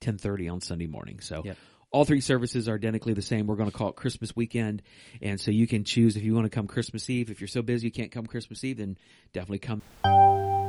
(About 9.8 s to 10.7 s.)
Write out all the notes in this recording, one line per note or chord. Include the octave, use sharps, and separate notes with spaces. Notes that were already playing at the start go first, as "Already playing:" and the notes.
G2 G5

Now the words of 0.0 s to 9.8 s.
ten thirty on Sunday morning. So. Yep. All three services are identically the same. We're going to call it Christmas weekend. And so you can choose if you want to come Christmas Eve. If you're so busy you can't come Christmas Eve, then definitely come